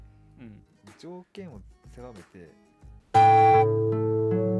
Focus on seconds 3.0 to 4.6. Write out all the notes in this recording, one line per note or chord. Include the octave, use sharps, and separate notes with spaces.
A2 G5
A2
A3
F#3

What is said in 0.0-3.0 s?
うん。条件を狭めて